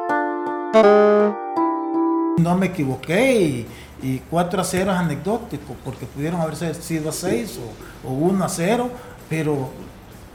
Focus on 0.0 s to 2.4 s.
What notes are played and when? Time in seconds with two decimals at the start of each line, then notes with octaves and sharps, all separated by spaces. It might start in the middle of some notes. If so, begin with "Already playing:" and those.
Already playing: F4 A4
0.09 D4
0.46 D4
0.74 A3
0.83 G#3 G4
1.20 A#4
1.56 E4
1.94 E4